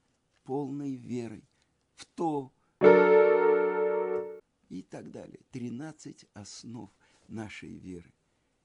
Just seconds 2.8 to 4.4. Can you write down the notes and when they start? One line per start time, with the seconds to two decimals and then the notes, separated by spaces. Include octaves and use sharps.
2.81 F#3 D4 A4 A#4